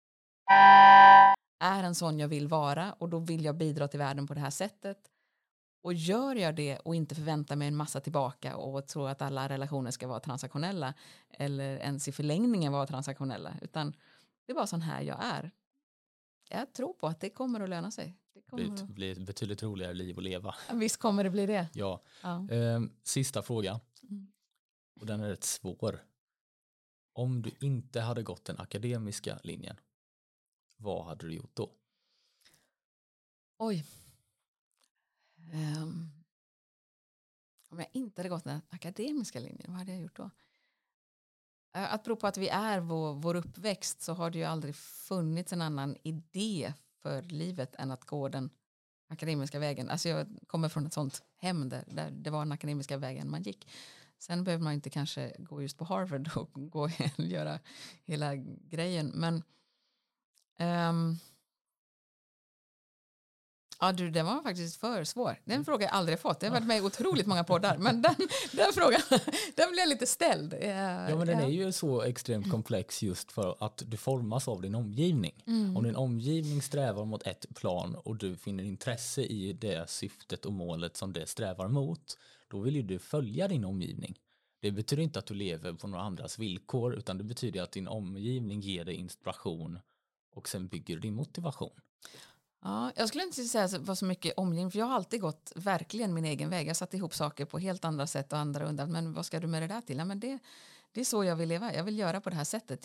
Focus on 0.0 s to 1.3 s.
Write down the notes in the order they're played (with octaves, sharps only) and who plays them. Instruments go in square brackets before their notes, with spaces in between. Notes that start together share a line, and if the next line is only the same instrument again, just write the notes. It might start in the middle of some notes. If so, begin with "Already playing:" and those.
[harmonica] G5 A#5 B5